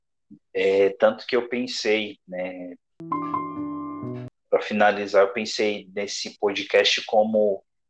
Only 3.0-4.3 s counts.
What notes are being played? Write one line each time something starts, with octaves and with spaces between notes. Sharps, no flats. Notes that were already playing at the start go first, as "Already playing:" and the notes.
Already playing: E3
D4 C6
D6
C6
D4
B2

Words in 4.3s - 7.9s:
para finalizar, eu pensei nesse podcast como,